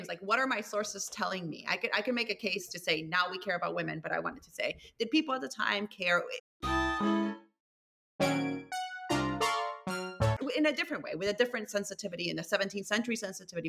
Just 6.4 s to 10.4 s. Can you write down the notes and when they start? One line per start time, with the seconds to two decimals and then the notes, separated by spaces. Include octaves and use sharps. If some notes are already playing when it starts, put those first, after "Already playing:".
6.63 C2 E4 G5 A5 D#6
7.00 G#3 C#4 E4 A4
8.20 A#1 D#3 F#3 C#4 G#6 D7
8.72 F#5
9.09 C2 D4 F4 A#5
9.40 A4 D5 F5 A#5 C6 C#6
9.87 F#3 F6
10.20 D2 A2 A4 C#5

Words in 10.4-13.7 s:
in a different way with a different sensitivity in the 17th century sensitivity?